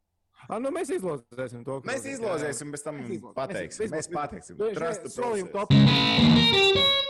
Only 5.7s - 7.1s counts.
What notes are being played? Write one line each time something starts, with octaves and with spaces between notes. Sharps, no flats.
C#3 G#3
A3 B4
E2 A#3
A#4
G4
C#5